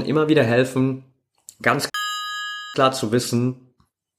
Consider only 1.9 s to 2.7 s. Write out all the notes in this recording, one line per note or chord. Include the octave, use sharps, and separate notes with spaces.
D#6 G#6 G7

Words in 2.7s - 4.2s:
klar zu wissen,